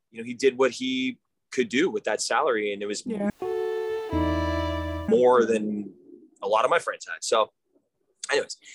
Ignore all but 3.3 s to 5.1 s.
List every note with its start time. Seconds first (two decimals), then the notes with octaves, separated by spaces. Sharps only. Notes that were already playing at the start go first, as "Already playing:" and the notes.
3.42 F#4 A4
4.13 E2 D#4 E4 D5